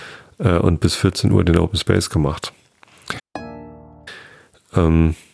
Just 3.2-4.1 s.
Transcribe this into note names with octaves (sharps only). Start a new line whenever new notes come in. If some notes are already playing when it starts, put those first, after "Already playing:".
A#1 D#2 A#3 D4 E5 G#5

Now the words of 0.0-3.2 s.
äh, und bis 14 Uhr den Open Space gemacht.